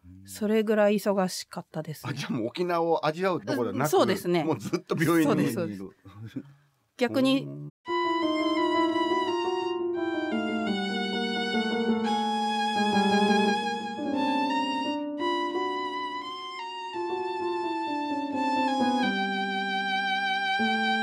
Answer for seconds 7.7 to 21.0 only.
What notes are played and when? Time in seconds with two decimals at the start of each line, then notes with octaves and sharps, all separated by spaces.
7.88 F4 B5
8.05 E4
8.22 D#4 C6
8.40 E4
8.57 F4 B5
8.74 E4
8.92 F4 B5
9.10 F#4
9.26 F4 A#5
9.44 F#4
9.62 F4
9.79 F4
9.97 E4 G5
10.14 D#4
10.31 A3 F5
10.49 A3
10.66 G3 F#5
10.89 A#3
11.13 A#3
11.36 A#3
11.53 A3
11.71 A#3
11.88 A3
12.05 G#5
12.75 G#3
12.92 G3
13.10 G#3
13.28 A3
13.45 A#3
13.62 A#3
13.80 A#3
13.98 D4
14.05 C#4
14.12 C4
14.15 A5
14.20 C#4
14.50 A#5
14.85 D4
15.19 F4 B5
15.54 F#4 B5
16.24 C6
16.58 A#5
16.93 F4 A5
17.09 F#4
17.16 F4
17.40 F4
17.63 E4
17.87 D4
18.10 C#4
18.33 C4 A5
18.56 C4
18.68 G#5
18.80 B3
19.03 G3 G5
20.59 A3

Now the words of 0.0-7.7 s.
それぐらい忙しかったですあ、ねじゃあもう沖縄を味わうところではなくそうですねもうずっと病院にそうです逆に、